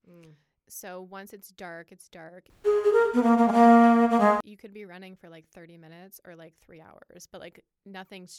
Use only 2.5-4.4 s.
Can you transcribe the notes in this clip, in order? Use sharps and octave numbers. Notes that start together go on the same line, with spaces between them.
G#4
G#4
A#4
B3
A#3
A#3
G#3
A#3
A#3
G#3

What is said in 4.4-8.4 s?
You could be running for like 30 minutes or like three hours, but like nothing's